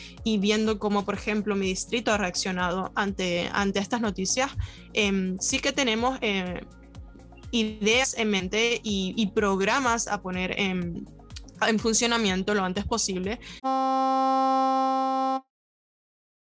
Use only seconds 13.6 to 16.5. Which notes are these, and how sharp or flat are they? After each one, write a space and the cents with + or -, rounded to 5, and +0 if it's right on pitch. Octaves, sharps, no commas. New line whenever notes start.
C4 +20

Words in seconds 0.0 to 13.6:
y viendo cómo, por ejemplo, mi distrito ha reaccionado ante, ante estas noticias, sí que tenemos eh, ideas en mente y, programas a poner en, funcionamiento lo antes posible